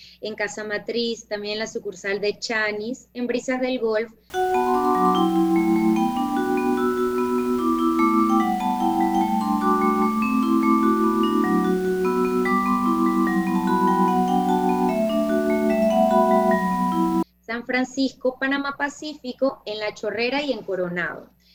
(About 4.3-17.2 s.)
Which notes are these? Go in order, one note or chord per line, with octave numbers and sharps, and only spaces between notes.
F#4 F#5
B3 A5
C6
D4 D6
C6
F#3 D6
C6
E4 G5
E4
A3
A3
B3 G5
D4
F#4
B3
F#4 E6
F#4
B3
B3
E4 D6
E4 E6
A3 D6
A3
G5
G3 F#5
B3 A5
E4 G5
G3
G5
A3 A5
D4 C6
F#4 D6
A3
A3
C4
E4 C6
A3 D6
F#4
B3
D4
F#3
F#4
F#4
B3 E6
B3
G3 D6
B3 C6
E4
G3
F#3
B3
A5
F#4 B5
F#3 G5
B3 F#5
D4 G5
F#4 A5
B3
A3 E5
D4
F#4
A3
G3 E5
E5
B3 F#5
F#4 B5
G3
F#3
B3
E4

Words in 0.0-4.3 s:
en Casa Matriz, también la sucursal de Chanis, en Brisas del Golf,